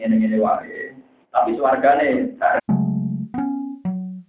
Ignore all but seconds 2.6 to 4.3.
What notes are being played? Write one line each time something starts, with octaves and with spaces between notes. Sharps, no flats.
C#3 F#3 G#3 A3
B3 C#4
F#3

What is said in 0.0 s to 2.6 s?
ngene-ngene wae. Tapi suargane